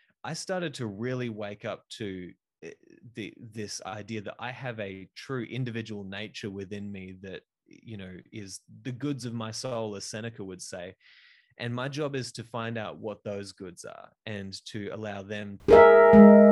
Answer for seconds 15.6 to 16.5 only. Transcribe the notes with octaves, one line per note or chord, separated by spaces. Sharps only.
G#4 A#4 E5
G#3